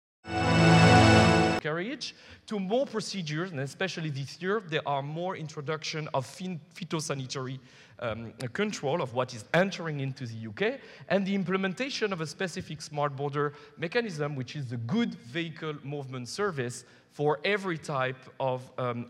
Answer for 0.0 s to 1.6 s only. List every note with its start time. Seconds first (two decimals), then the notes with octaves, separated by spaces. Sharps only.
0.23 F2 A2 E3 F#5 E7